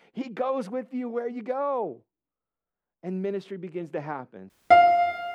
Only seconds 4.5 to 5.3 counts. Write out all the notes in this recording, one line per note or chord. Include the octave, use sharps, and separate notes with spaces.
F5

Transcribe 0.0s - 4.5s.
he goes with you where you go and ministry begins to happen.